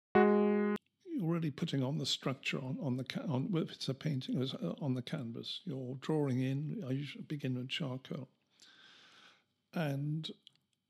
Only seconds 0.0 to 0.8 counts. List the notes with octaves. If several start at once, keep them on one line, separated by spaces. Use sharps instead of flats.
G#3 F#4